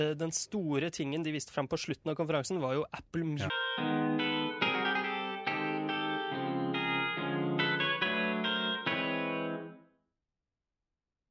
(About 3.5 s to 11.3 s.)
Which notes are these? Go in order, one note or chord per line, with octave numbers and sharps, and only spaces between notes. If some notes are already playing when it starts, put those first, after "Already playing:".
Already playing: A#4 C5
D#3 G#3 B3
A4 B4
G3 C4 G#4 A#4
F#4
G4
G#4
G4 A4
D#3 G#3 C4 G4 A4
G4 A4
C#3 F3 G#3 C4
G#4 A#4
D3 F3 G#3 C#4
A4 B4
B4 C#5
F#3 A3 D4 B4 C#5
A#4 C5
E3 G#3 C4 B4 C#5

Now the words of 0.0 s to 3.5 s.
den store tingen de viste fram på slutten av konferansen, var jo Apple Ja.